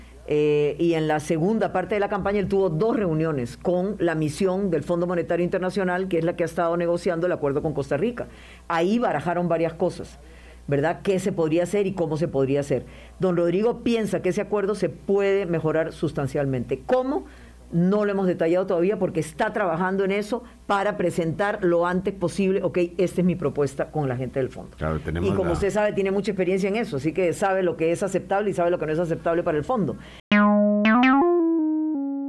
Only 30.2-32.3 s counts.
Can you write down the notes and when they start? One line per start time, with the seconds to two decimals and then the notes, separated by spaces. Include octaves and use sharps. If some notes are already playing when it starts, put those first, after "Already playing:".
30.32 G#3
30.85 A3
30.95 B3
31.03 C4
31.13 C#4
31.21 F4
31.40 E4
31.59 D#4
31.95 C#4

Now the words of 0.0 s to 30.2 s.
eh, y en la segunda parte de la campaña él tuvo dos reuniones con la misión del Fondo Monetario Internacional, que es la que ha estado negociando el acuerdo con Costa Rica. Ahí barajaron varias cosas. ¿verdad? ¿Qué se podría hacer y cómo se podría hacer? Don Rodrigo piensa que ese acuerdo se puede mejorar sustancialmente. ¿Cómo? No lo hemos detallado todavía porque está trabajando en eso para presentar lo antes posible, ok, esta es mi propuesta con la gente del fondo. Claro, tenemos y como la- usted sabe, tiene mucha experiencia en eso, así que sabe lo que es aceptable y sabe lo que no es aceptable para el fondo.